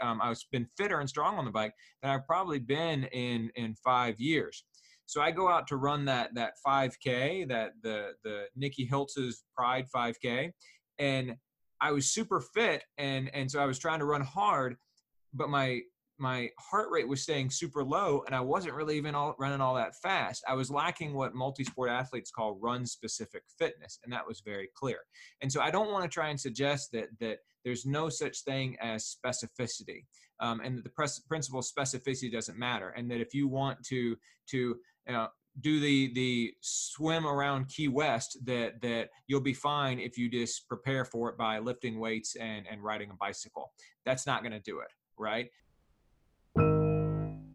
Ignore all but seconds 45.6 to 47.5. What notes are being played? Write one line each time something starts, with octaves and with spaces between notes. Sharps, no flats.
G#1 D#3 E6 D#7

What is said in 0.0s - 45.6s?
Um, I was been fitter and strong on the bike than I've probably been in in five years. So I go out to run that that 5K, that the the Nikki Hiltz's Pride 5K, and I was super fit, and and so I was trying to run hard, but my my heart rate was staying super low, and I wasn't really even all, running all that fast. I was lacking what multi-sport athletes call run-specific fitness, and that was very clear. And so I don't want to try and suggest that that there's no such thing as specificity, um, and that the pres- principle of specificity doesn't matter, and that if you want to to do the the swim around Key West that that you'll be fine if you just prepare for it by lifting weights and and riding a bicycle. That's not going to do it, right?